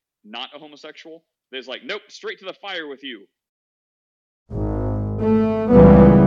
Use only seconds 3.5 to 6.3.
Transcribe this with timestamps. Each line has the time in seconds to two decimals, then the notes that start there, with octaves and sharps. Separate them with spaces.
4.53 G#1
5.22 A3
5.72 C#2 A#2 C#3 E3 G3 B3